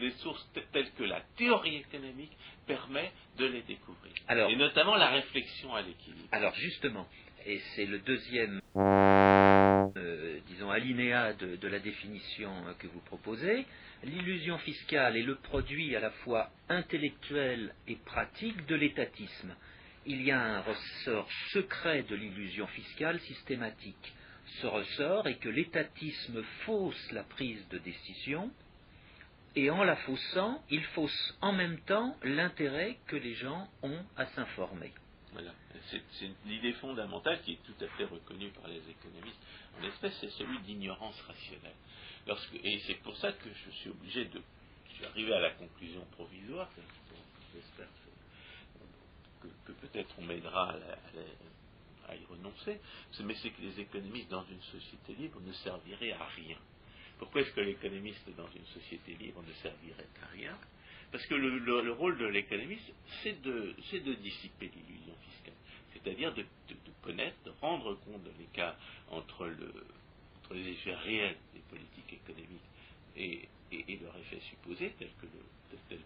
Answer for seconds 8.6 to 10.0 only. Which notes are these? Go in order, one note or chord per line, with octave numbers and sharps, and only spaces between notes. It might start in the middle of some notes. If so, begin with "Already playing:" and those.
G2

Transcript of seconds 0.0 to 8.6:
sources telles que la théorie économique permet de les découvrir. et notamment la réflexion à l'équilibre. Alors justement, et c'est le deuxième,